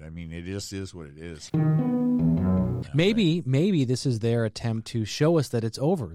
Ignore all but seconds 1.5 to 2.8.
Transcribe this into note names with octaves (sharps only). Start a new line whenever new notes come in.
D#3
B3
E2
F#2
B1